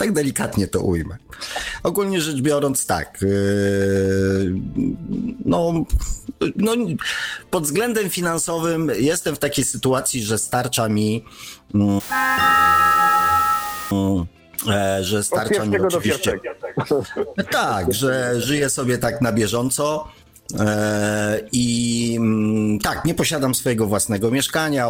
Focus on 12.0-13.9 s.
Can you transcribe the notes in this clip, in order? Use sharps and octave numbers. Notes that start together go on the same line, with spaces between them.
C4 G#5
F2 D#6 E6 A#6 F7